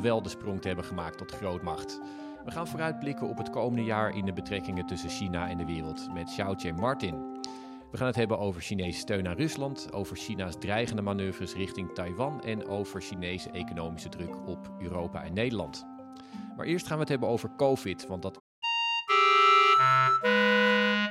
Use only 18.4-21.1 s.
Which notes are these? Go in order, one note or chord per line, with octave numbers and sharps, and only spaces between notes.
A#5
G4 G#4 G5 E6
C3
G#3 B4